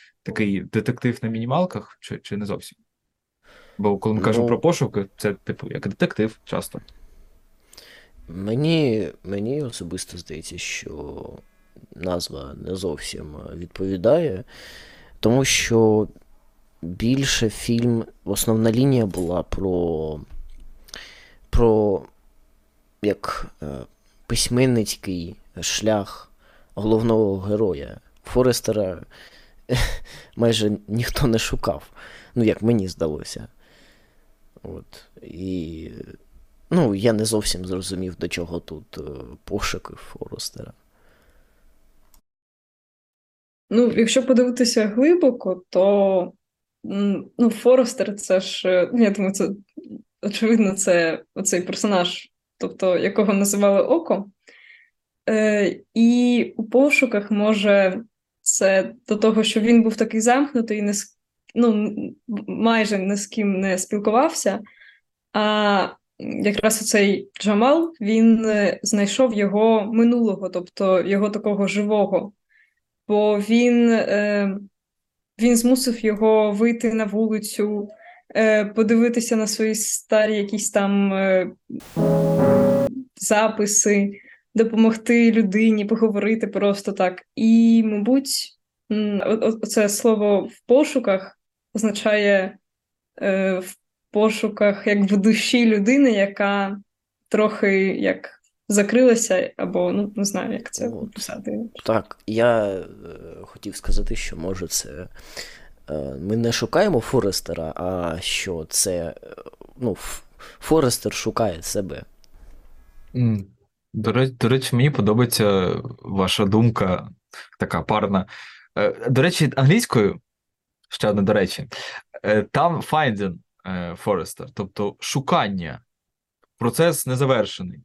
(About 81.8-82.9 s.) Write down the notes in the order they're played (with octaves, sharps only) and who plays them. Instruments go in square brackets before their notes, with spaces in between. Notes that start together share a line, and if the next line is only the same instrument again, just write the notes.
[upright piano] E3 G#3 C#4
B2 G3 C#4 G#4